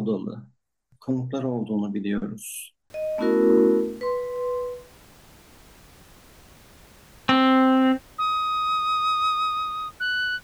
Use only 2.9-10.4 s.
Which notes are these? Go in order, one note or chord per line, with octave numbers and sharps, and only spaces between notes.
D#5
A3 B3 C#4 E4 F#4 A#4
B4 C6
C4
D#6
F#6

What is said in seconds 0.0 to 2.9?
odalı konutlar olduğunu biliyoruz.